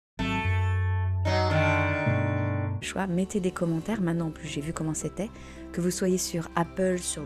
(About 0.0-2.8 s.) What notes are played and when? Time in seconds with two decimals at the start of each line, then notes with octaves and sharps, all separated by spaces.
0.19 G#1 F#3 A3 C4
0.44 F#2
1.25 F#3 D#4
1.50 D3 D#3
2.06 G2 B2 A3